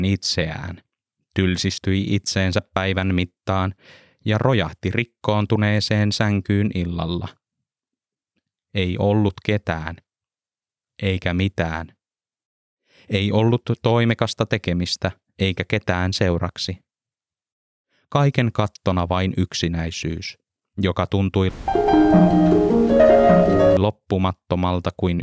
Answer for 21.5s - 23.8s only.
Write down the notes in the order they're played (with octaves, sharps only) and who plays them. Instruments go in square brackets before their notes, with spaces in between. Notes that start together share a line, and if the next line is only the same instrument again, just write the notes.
[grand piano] G5
[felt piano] G#4 [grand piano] F5
[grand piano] G5
[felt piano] D#4
[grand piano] F5
[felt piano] F3 [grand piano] D#5
[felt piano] D#4
G#4
A#3
[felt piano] A#3 [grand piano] C#5
[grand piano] D#5
[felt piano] G#4 [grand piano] F5
[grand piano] F5
[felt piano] F3 [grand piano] D#5
[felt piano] G2
[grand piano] C#5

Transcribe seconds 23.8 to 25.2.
loppumattomalta kuin